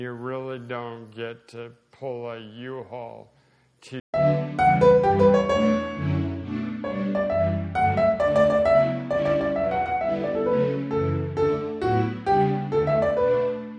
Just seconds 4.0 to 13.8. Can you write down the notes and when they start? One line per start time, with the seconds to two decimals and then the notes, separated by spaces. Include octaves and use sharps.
4.13 D3 F#3 B3 D4 E5
4.59 C#3 E3 G3 F#5
4.81 B4
5.03 G2 E3 G3 G4
5.19 B4
5.34 C#5
5.49 E2 B2 A3 D4 C#5
5.94 F#2 D3 F#3 C#4 E4
6.39 B2 A3 D4
6.84 B2 G3 D4 C#5
7.15 D5
7.30 F#2 E3 G3 E5
7.74 G2 D3 F#3 A3 F#5
7.97 E5
8.20 D3 A3 D4 D5
8.36 D5
8.50 D5
8.65 C#3 F#3 B3 E4 E5
9.10 D3 G3 C#4 E4 D5
9.25 D5
9.41 D5
9.56 E2 B2 F#3 E5
9.71 F#5
9.86 F#5
10.00 D3 G3 B3 E4 E5
10.24 D5
10.35 A4
10.45 C#3 F#3 A3 C#4 B4
10.91 F#2 C#3 E3 A4
11.37 D3 A3 D4 A4
11.81 A2 F#3 B3 E4 F#4
12.26 C#3 G3 B3 D4 G4
12.72 E2 D3 A3 A4
12.87 E5
13.02 D5
13.17 B2 A3 D4 B4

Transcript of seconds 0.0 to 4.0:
you really don't get to pull a U-Haul to